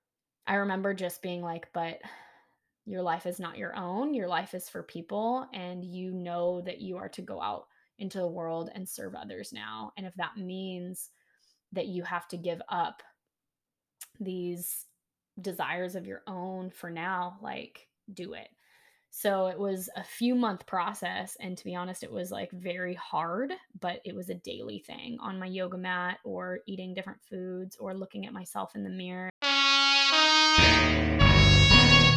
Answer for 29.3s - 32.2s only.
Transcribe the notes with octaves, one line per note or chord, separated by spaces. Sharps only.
C#4
D#4
D#2 A2
G1 D2 C#5
D#1 D#3 B3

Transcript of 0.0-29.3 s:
I remember just being like, but your life is not your own. Your life is for people. And you know that you are to go out into the world and serve others now. And if that means that you have to give up these desires of your own for now, like do it. So it was a few month process. And to be honest, it was like very hard, but it was a daily thing on my yoga mat or eating different foods or looking at myself in the mirror